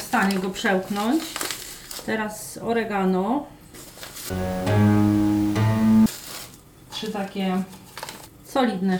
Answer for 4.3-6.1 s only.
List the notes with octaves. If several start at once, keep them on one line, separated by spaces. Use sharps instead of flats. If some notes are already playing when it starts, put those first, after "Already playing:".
Already playing: F#2 F#3
G#2 G#3
A2 A3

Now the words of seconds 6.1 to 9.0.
Trzy takie solidne